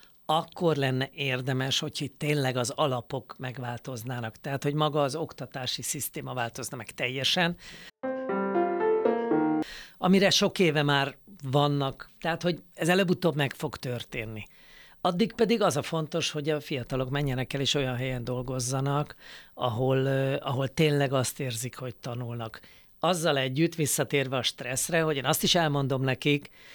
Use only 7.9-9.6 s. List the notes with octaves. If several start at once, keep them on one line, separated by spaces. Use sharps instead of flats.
C4
G3
F4
A4
A#3
D#3